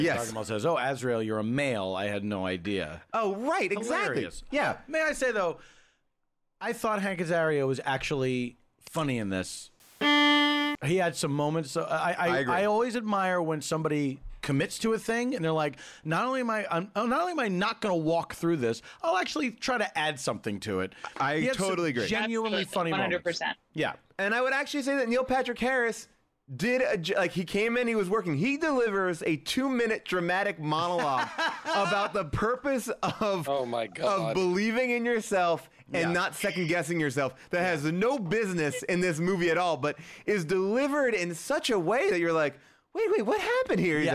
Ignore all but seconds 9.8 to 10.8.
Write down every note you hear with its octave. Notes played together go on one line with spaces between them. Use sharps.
D4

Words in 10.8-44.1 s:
He had some moments. So I I, I I, agree. always admire when somebody commits to a thing and they're like, not only am I, I'm, oh, not only am I not going to walk through this, I'll actually try to add something to it. I He had some totally agree. Genuinely funny One hundred moments. percent. Yeah. And I would actually say that Neil Patrick Harris did a, like he came in, he was working. He delivers a two minute dramatic monologue about the purpose of Oh my god of believing in yourself and Yeah. not second guessing yourself. That has no business in this movie at all, but is delivered in such a way that you're like. Wait, wait, what happened here? He's Yeah.